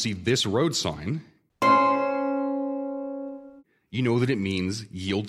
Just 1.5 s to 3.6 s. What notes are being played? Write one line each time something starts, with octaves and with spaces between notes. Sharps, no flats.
C#4 C5 C6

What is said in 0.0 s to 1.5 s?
see this road sign,